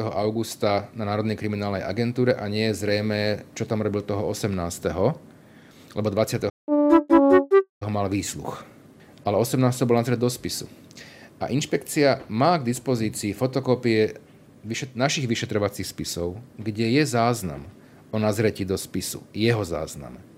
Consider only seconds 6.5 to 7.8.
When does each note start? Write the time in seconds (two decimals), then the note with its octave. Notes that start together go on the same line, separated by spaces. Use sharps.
6.69 D4
6.90 E4
7.10 C#4 E4
7.30 F#4
7.51 G4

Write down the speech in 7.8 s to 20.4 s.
mal výsluch. Ale 18. bol na do spisu. A inšpekcia má k dispozícii fotokópie vyšet- našich vyšetrovacích spisov, kde je záznam o nazretí do spisu, jeho záznam.